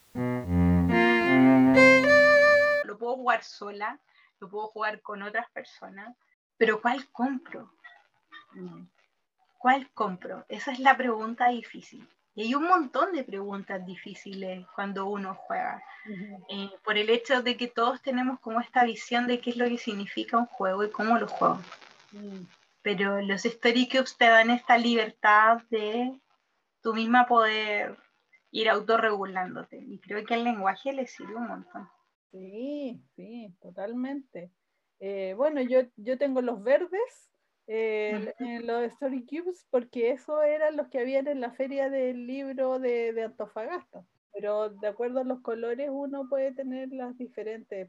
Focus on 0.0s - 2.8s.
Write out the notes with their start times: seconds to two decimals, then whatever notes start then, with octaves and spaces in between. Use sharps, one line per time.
0.16 B2
0.48 F2
0.92 A#3 F4
1.28 C3
1.76 C5
2.07 D5